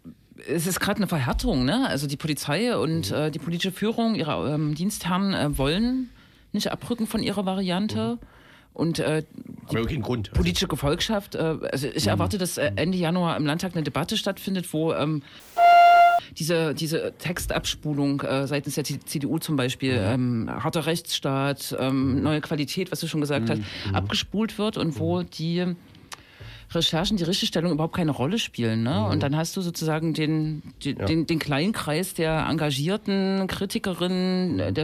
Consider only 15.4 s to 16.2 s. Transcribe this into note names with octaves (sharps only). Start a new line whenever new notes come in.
F5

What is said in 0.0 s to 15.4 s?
es ist gerade eine Verhärtung. Ne? Also die Polizei und äh, die politische Führung, ihre ähm, Dienstherren äh, wollen nicht abrücken von ihrer Variante. Und äh, keinen Grund. Also, politische Gefolgschaft. Äh, also ich erwarte, dass äh, Ende Januar im Landtag eine Debatte stattfindet, wo ähm,